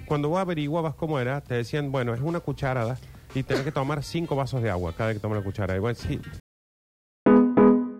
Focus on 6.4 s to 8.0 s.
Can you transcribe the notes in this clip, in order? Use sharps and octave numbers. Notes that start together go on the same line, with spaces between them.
G#3 B3
G#3 B3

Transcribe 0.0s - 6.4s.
cuando vos averiguabas cómo era, te decían, bueno, es una cucharada y tenés que tomar cinco vasos de agua cada vez que tomas la cucharada. Igual, si,